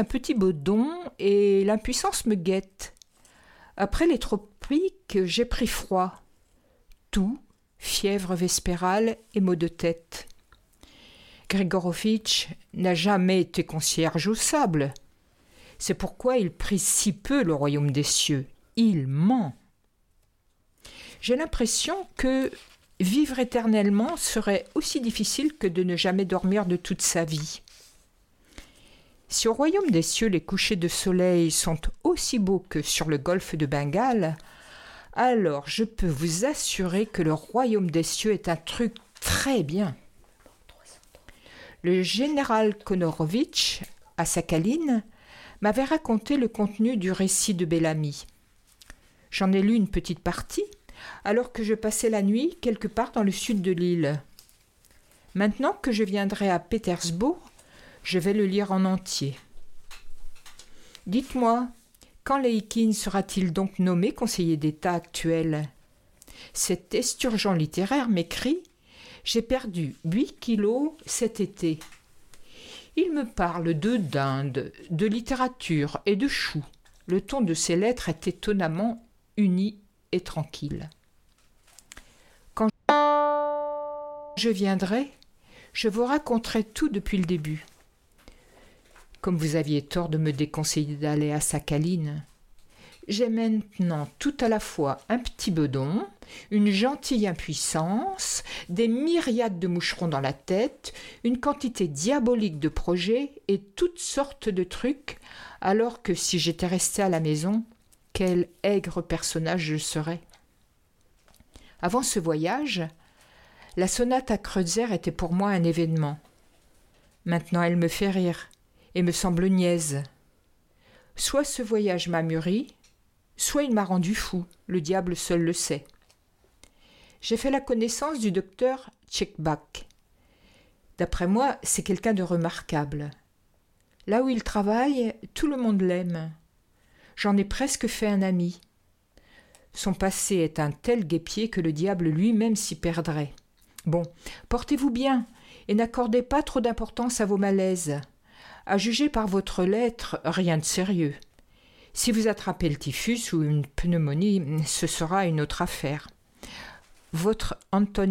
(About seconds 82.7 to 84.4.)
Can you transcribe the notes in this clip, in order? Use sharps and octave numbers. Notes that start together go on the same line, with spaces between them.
D4